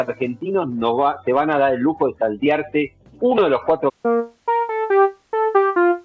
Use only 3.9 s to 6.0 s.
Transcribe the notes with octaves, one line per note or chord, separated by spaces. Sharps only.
A#3
A#4
A4
G4
A4
G4
F4